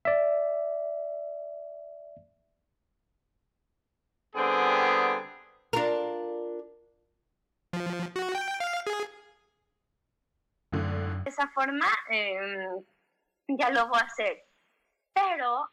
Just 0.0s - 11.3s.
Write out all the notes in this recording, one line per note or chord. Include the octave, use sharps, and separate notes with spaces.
D5 E5
D3 G3 B3 C4 G#4
D4 F4 A#4
F3
F#4
G5
F5
G#4
G#1 F#2 A2 D3